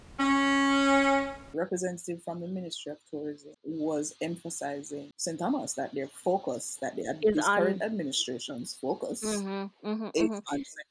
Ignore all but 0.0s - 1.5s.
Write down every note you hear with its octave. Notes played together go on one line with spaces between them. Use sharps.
C#4